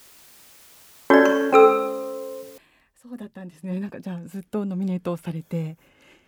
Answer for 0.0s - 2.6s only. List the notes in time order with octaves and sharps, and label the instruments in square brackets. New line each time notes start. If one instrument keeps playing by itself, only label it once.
[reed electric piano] C#4 A4 G6 [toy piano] F#4 D5
[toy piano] C#6
[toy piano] C#4 A4 E6 [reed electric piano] C5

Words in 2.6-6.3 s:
そうだったんですねなんかじゃあずっとノミネートされて